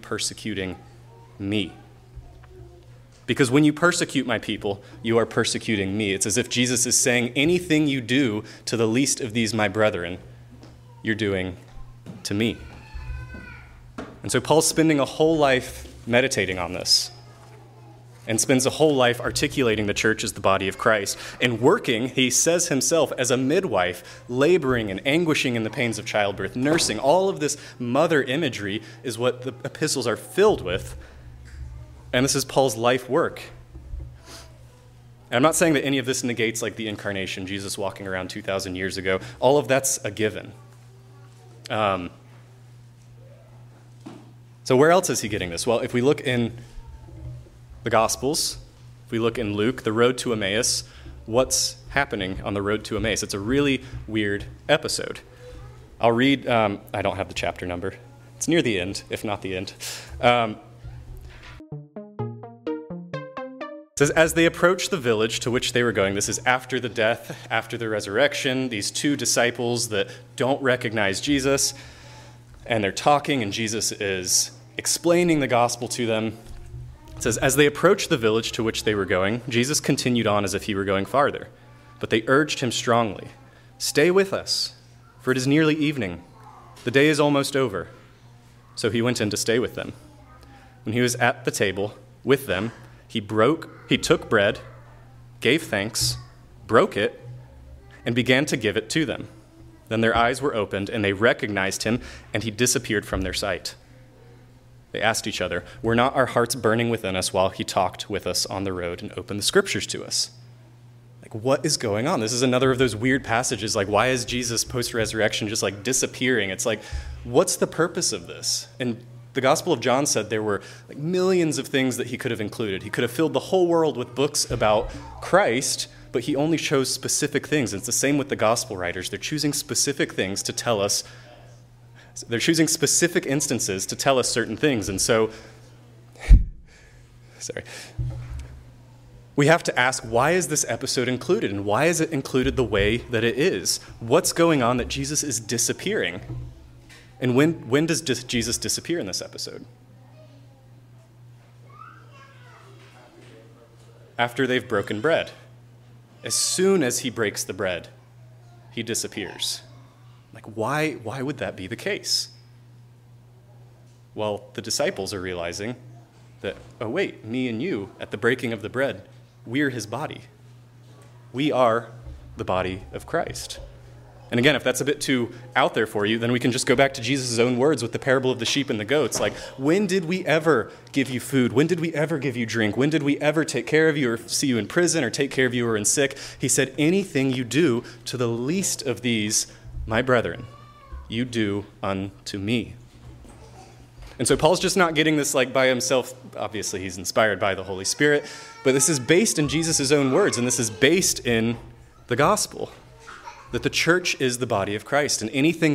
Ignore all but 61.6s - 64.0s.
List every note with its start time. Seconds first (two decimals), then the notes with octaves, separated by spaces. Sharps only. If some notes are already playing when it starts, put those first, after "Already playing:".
Already playing: D#4
61.72 D3
61.96 G#3
62.19 A#2 G#4
62.43 A#3
62.67 D#4 A#4
62.90 F3
63.13 D3 C5
63.37 C4 C5
63.61 D#4 D5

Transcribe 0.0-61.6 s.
persecuting me? Because when you persecute my people, you are persecuting me. It's as if Jesus is saying, anything you do to the least of these, my brethren, you're doing to me. And so Paul's spending a whole life meditating on this and spends a whole life articulating the church as the body of Christ and working, he says himself, as a midwife, laboring and anguishing in the pains of childbirth, nursing. All of this mother imagery is what the epistles are filled with and this is Paul's life work. And I'm not saying that any of this negates like the incarnation, Jesus walking around 2,000 years ago. All of that's a given. Um, so, where else is he getting this? Well, if we look in the Gospels, if we look in Luke, the road to Emmaus, what's happening on the road to Emmaus? It's a really weird episode. I'll read, um, I don't have the chapter number. It's near the end, if not the end. Um, it